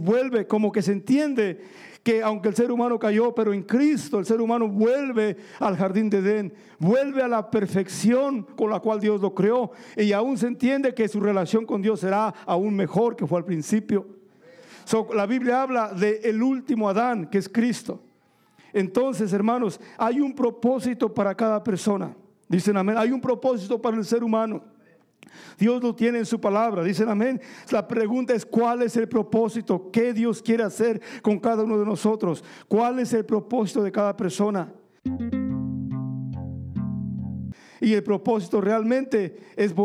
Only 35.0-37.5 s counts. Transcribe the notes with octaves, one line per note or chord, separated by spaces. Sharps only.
F2 C4
A#3
G#3 C4
C3
C3
F2
C3 G3 A#3
F2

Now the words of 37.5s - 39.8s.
Y el propósito realmente es